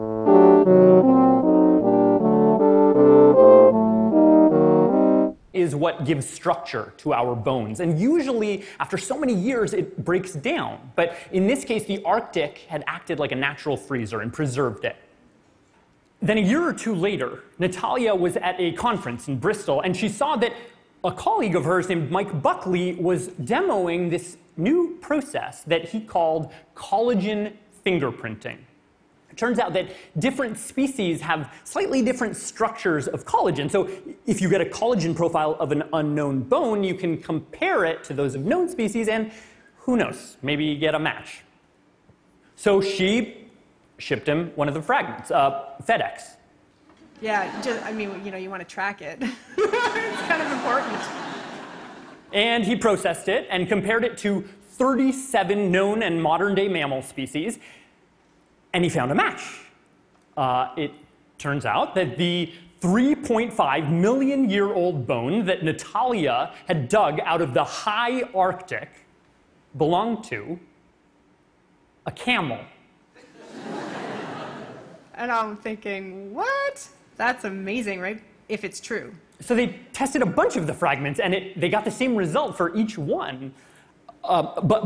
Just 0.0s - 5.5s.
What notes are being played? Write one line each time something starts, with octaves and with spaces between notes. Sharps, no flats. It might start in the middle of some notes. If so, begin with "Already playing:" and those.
Already playing: A2
F#3 A3 D4 G4
C3 D#3 F#3
A#2 F#3 C4
F#3 C4 D#4 A4
A#2 G3 A#3 D4 G4
D3 F#3 A3
G3 D4 A4
C3 G3 D4 A4
A#2 A3 D#4 G4 C5
A2 F#3 A3
G3 A#3 D#4
D#3 F#3 A#3
G3 C4 D#4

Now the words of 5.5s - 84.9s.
is what gives structure to our bones, and usually, after so many years, it breaks down. But in this case, the Arctic had acted like a natural freezer and preserved it. Then, a year or two later, Natalia was at a conference in Bristol, and she saw that a colleague of hers named Mike Buckley was demoing this new process that he called collagen fingerprinting. It turns out that different species have slightly different structures of collagen. So, if you get a collagen profile of an unknown bone, you can compare it to those of known species, and who knows, maybe you get a match. So, she shipped him one of the fragments, uh, FedEx. Yeah, just, I mean, you know, you want to track it. it's kind of important. And he processed it and compared it to 37 known and modern day mammal species, and he found a match. Uh, it turns out that the 3.5 million year old bone that Natalia had dug out of the high Arctic belonged to a camel. And I'm thinking, what? That's amazing, right? If it's true. So they tested a bunch of the fragments, and it, they got the same result for each one. Uh, but,